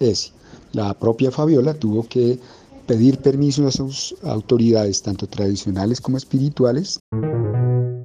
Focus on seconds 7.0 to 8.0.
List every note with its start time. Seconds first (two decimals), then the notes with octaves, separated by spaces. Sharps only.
7.12 A2
7.22 D#3
7.33 A#2
7.43 G#2
7.54 B2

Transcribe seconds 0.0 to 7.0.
ese. La propia Fabiola tuvo que pedir permiso a sus autoridades, tanto tradicionales como espirituales,